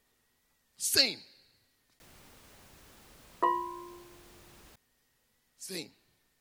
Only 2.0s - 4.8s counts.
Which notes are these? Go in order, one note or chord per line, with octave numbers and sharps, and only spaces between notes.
F4 C6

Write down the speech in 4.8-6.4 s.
Same.